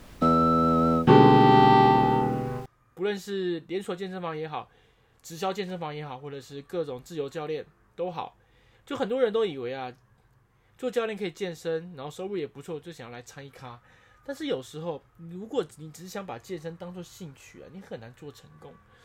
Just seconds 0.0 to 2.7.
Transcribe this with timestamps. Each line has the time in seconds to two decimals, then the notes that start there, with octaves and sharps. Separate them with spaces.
0.22 E2 E6
1.07 D#1 B2 D3 G#3 G4 A5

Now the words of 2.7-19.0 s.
不论是连锁健身房也好，直销健身房也好，或者是各种自由教练都好，就很多人都以为啊，做教练可以健身，然后收入也不错，就想要来参一咖。但是有时候，如果你只是想把健身当作兴趣啊，你很难做成功。